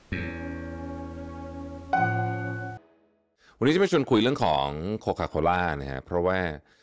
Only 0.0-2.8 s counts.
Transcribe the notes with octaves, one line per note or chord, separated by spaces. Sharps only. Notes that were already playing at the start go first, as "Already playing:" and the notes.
E2 C#4
A2 F3 F#5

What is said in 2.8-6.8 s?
วันนี้จะมาชวนคุยเรื่องของโคคาโคล่านะฮะเพราะว่า